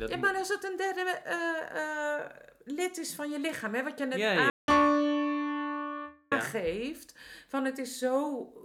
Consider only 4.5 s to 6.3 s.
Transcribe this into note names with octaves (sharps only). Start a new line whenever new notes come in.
D4 C#6